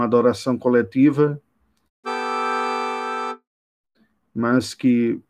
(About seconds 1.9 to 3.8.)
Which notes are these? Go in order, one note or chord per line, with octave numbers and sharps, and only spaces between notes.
B3 G4 A4 D6 E6 G6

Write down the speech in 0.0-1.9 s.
adoração coletiva,